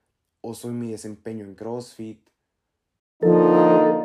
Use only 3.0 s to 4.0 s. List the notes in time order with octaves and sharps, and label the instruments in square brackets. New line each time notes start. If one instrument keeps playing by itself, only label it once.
[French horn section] D3 A#3 D#4 [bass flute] F3 [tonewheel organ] A4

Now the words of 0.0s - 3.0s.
o soy mi desempeño en CrossFit.